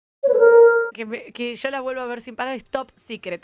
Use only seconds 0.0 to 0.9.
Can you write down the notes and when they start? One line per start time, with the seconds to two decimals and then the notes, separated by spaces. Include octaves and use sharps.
0.23 C#5
0.28 B4
0.34 A4
0.39 A#4